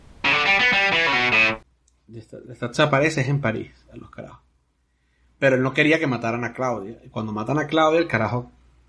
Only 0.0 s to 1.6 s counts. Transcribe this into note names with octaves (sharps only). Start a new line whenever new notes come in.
C#3
D3
G3
B3
G3
E3
C#3
B2
A2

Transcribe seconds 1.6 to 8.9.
Lestat se aparece es en París, a los carajos. Pero él no quería que mataran a Claudia. Y cuando matan a Claudia, el carajo